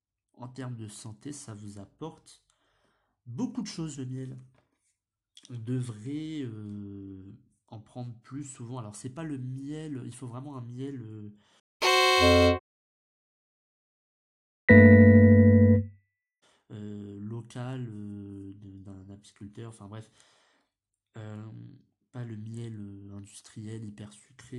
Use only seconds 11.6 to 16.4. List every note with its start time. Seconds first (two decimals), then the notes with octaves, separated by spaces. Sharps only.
11.81 F#4 C5
12.20 F2
14.69 G2 A3 A#3 B4 A#6 B6